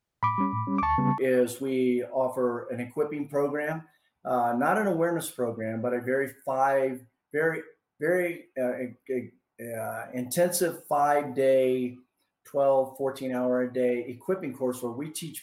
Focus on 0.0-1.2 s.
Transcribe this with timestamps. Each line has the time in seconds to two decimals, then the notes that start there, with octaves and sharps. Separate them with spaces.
0.23 A2 B5 D6
0.38 G3 C#4
0.52 A2
0.67 G3 C#4
0.78 D6
0.82 D2 A5 C#6
0.98 C#3 G3 B3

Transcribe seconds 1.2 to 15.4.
is we offer an equipping program, uh, not an awareness program, but a very five very very uh, uh, intensive five day 12 14 hour a day equipping course where we teach